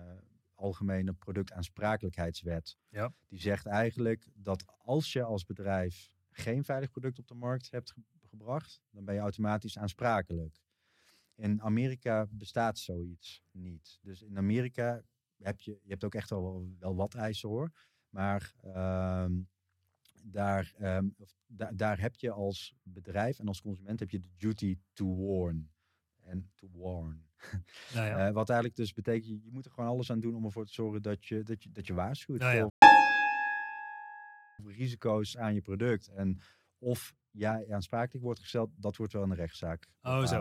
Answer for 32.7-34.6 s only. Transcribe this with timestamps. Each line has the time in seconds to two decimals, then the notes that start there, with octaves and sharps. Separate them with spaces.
32.82 G#5 A5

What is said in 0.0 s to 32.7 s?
algemene productaansprakelijkheidswet. Ja. Die zegt eigenlijk dat als je als bedrijf geen veilig product op de markt hebt ge- gebracht, dan ben je automatisch aansprakelijk. In Amerika bestaat zoiets niet. Dus in Amerika heb je, je hebt ook echt wel, wel wat eisen hoor. Maar ehm, daar, ehm, of da- daar heb je als bedrijf en als consument heb je de duty to warn. En to warn. Nou ja. Eh, wat eigenlijk dus betekent, je- moet er gewoon alles aan doen om ervoor te zorgen dat je, dat je, dat je waarschuwt Nou ja.